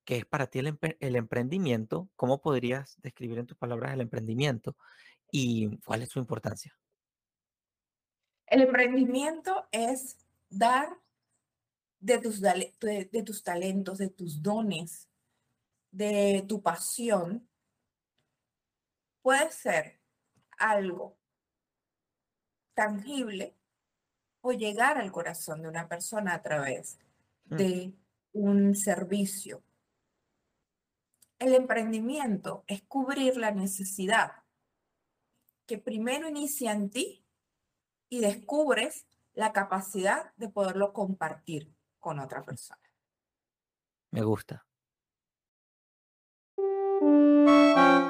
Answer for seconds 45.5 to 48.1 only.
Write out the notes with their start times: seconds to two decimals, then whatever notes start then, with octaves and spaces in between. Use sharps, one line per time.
46.58 G4
47.02 D4
47.47 E5 C#6
47.76 F3 C#4 G5